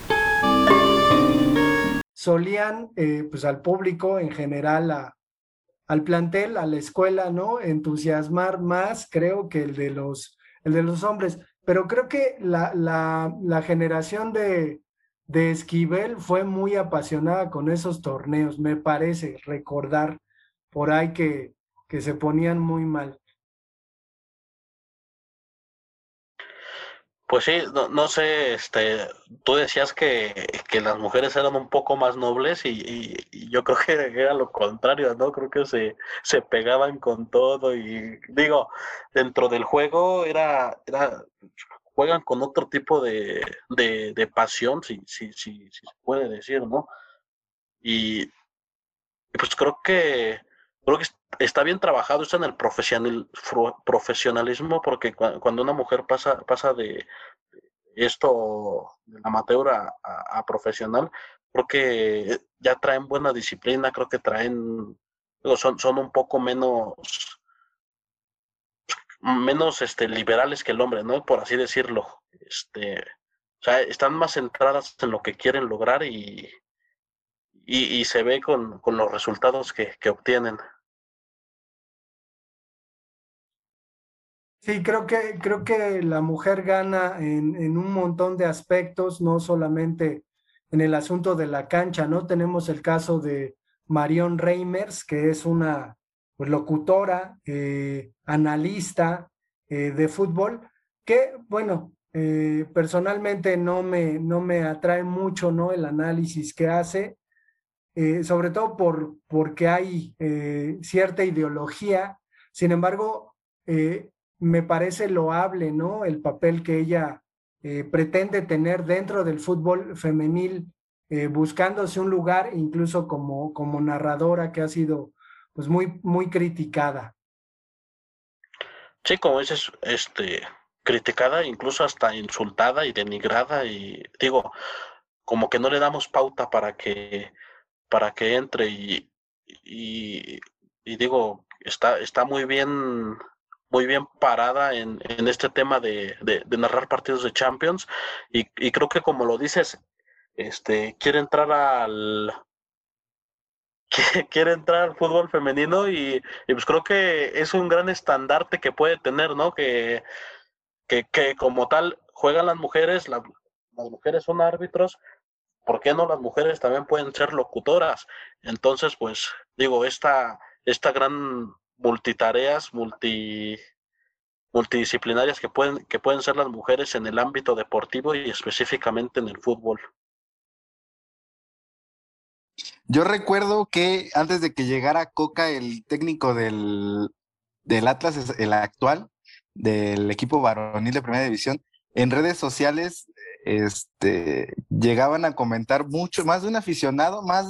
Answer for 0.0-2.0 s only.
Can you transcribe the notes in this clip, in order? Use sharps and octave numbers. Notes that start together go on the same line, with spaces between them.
A4 G#5
C2 D5
C#2 G4 D#5
B2 D3 C4 D#4
A#4 C#5
D#1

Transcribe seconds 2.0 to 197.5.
solían, eh, pues al público en general, a, al plantel, a la escuela, ¿no? Entusiasmar más, creo que el de los, el de los hombres. Pero creo que la, la, la generación de, de Esquivel fue muy apasionada con esos torneos, me parece recordar por ahí que, que se ponían muy mal. Pues sí, no, sé, este, tú decías que, que, las mujeres eran un poco más nobles y, y, yo creo que era lo contrario, ¿no? Creo que se, se pegaban con todo y digo, dentro del juego era, era juegan con otro tipo de, de, pasión, si, si, si, se puede decir, ¿no? Y, pues creo que creo que está bien trabajado está en el profesional, profesionalismo porque cuando una mujer pasa pasa de esto de amateur a, a, profesional creo que ya traen buena disciplina creo que traen son son un poco menos menos este, liberales que el hombre, ¿no? Por así decirlo. Este, o sea, están más centradas en lo que quieren lograr y, y, se ve con, con, los resultados que, que obtienen. Sí, creo que, creo que la mujer gana en, un montón de aspectos, no solamente en el asunto de la cancha, ¿no? Tenemos el caso de Marion Reimers, que es una pues, locutora, eh, analista eh, de fútbol, que, bueno, eh, personalmente no me, no me atrae mucho ¿no? el análisis que hace, sobre todo por, porque hay cierta ideología. Sin embargo, me parece loable ¿no? el papel que ella pretende tener dentro del fútbol femenil, buscándose un lugar, incluso como, como narradora que ha sido pues muy, muy criticada. Sí, como dices, este, criticada, incluso hasta insultada y denigrada, y digo, como que no le damos pauta para que, para que entre y, y, digo, está, está muy bien, muy bien parada en, en este tema de, de, narrar partidos de Champions, y, y creo que como lo dices, este, quiere entrar al, quiere entrar al fútbol femenino y, pues creo que es un gran estandarte que puede tener, ¿no? Que, que, que como tal juegan las mujeres, las mujeres son árbitros, ¿por qué no las mujeres también pueden ser locutoras? Entonces, pues digo, esta, esta gran multitareas, multi multidisciplinarias que pueden, que pueden ser las mujeres en el ámbito deportivo y específicamente en el fútbol. Yo recuerdo que antes de que llegara Coca, el técnico del, del Atlas, el actual, del equipo varonil de primera división, en redes sociales este, llegaban a comentar mucho, más de un aficionado, más